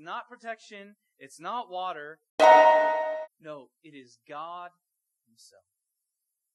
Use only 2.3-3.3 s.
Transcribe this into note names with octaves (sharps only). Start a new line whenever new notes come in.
D#5 E5 F#5 A#5